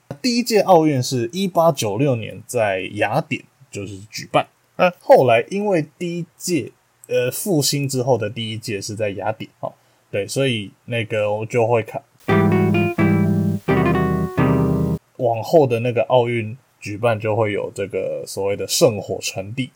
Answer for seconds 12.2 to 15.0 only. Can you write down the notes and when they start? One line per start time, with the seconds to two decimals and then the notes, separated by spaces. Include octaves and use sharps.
12.29 G#2 E3 G3 G4
12.52 F#4
12.74 F4
12.98 G#2 E3 G3 E4
13.68 E2 C3 D#3 G3 G4
13.77 F#4
13.86 F4
13.95 F#4
14.37 E2 C3 D#3 G3